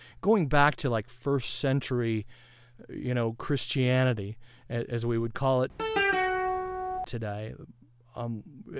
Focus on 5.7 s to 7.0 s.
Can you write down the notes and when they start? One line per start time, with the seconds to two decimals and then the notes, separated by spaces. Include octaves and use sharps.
5.80 A4
5.96 G4
6.12 F#4